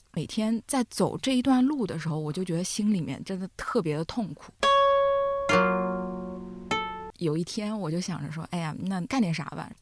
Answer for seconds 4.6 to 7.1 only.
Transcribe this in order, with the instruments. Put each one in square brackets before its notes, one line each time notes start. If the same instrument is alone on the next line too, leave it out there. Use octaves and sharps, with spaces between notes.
[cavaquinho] C#5
[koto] F#3 A#3 F4
A4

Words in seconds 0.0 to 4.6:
每天在走这一段路的时候，我就觉得心里面真的特别的痛苦。